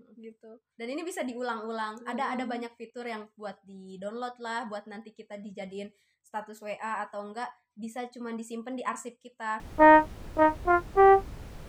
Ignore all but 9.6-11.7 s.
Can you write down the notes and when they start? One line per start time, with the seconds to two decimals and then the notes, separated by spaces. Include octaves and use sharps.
9.79 D#4
10.38 D#4
10.67 F4
10.96 G4